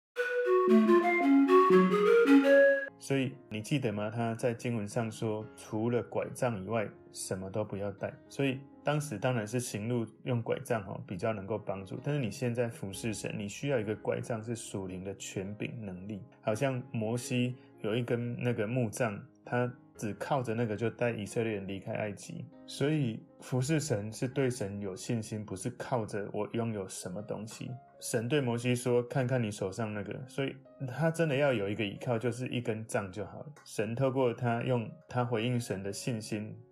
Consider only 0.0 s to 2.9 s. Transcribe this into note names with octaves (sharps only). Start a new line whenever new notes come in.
B4
F#4
A3
F4
F5
C#4
F#4
F#3
G#4
A#4
C#4
C#5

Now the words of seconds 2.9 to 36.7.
所以你记得吗？他在经文上说，除了拐杖以外，什么都不要带。所以。当时当然是行路用拐杖哈，比较能够帮助，但是你现在服侍神，你需要一个拐杖是属灵的权柄能力，好像摩西有一根那个木杖，他只靠着那个就带以色列人离开埃及，所以服侍神是对神有信心，不是靠着我拥有什么东西。神对摩西说：“看看你手上那个。”所以他真的要有一个依靠，就是一根杖就好了。神透过他用他回应神的信心，